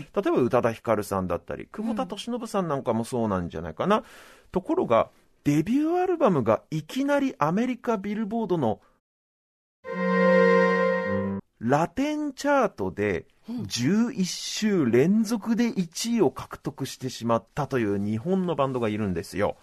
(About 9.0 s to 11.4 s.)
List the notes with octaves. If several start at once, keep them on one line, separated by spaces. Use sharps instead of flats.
F#3 A#4 C5
G2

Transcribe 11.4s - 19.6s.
ラテンチャートで11週連続で1位を獲得してしまったという日本のバンドがいるんですよ。